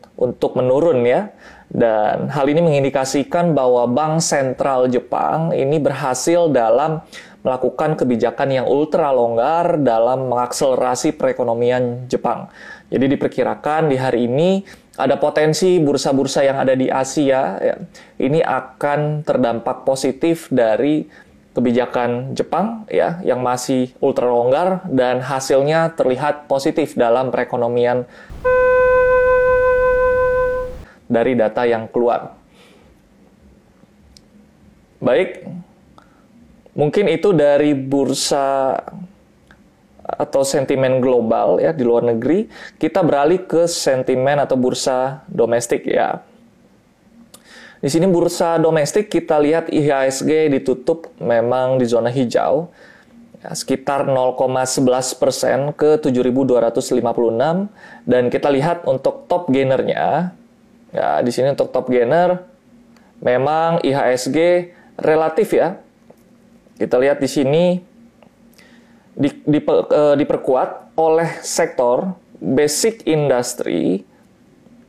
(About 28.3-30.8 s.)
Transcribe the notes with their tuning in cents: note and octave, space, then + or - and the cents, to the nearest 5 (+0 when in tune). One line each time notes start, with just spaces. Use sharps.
B4 +40